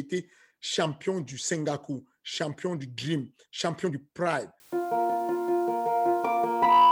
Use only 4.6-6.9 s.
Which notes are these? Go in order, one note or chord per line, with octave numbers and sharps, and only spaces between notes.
F4
A#3
F4
F4
F4
A#3
A#3
F4
A#3 D6
A#3
A#3 B5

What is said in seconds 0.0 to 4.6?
été champion du Sengaku, champion du Dream, champion du Pride,